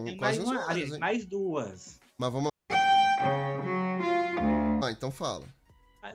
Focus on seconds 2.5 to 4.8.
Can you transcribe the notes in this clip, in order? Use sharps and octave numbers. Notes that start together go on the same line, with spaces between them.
G5
C#3
F#3
F4
D2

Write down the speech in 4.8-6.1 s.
lá, então fala. Ah,